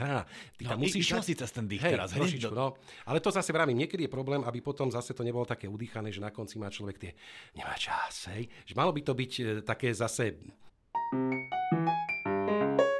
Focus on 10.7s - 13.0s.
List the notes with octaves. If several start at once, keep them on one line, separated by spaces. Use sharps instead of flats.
A#5
C3
C#7
F#5
E3
G#5
D7
G2
G#3
C#2
C#5